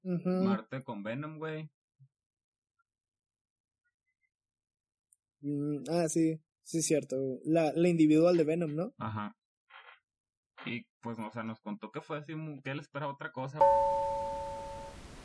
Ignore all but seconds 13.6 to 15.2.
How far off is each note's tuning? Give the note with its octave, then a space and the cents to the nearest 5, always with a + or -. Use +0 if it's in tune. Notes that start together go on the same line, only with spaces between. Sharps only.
C#5 +15 A5 +20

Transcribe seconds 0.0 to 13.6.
Marte con Venom, güey. Mm, ah sí sí es cierto la, la individual de Venom no Ajá. Y pues, o sea, nos contó que fue así, mu- que él esperaba otra cosa,